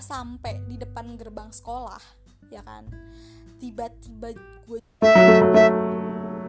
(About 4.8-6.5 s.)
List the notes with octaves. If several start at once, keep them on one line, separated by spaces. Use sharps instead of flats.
A3 E5
F#3
A3
F#3
A3 E5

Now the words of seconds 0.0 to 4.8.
sampai di depan gerbang sekolah ya kan tiba-tiba gue